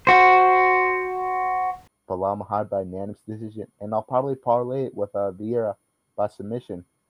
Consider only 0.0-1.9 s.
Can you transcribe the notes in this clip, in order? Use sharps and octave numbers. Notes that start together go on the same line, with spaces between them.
F#4 C5